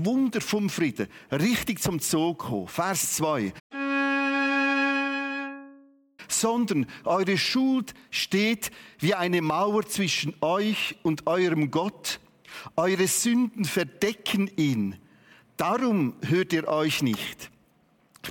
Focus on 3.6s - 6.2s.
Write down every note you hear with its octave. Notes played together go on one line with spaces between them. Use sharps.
C#4 G#5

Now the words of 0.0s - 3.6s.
Wunder vom Frieden, richtig zum Zug kommen. Vers 2.